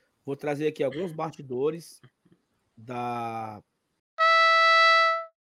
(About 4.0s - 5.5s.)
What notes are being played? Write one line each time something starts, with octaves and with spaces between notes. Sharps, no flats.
E5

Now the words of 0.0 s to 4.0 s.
Vou trazer aqui alguns bastidores da,